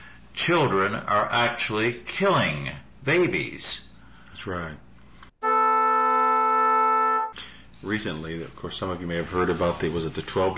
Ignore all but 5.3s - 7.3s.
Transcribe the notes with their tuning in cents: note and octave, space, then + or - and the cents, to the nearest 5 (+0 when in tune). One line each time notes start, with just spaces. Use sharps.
B3 +40 A4 +0